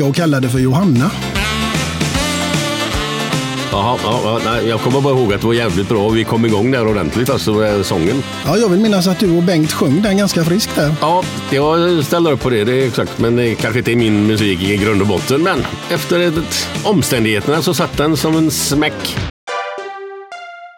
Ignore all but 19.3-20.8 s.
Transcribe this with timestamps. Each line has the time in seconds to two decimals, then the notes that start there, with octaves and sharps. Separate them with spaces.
19.47 B4 D5 F5 G5 D6
19.78 G4
20.32 F5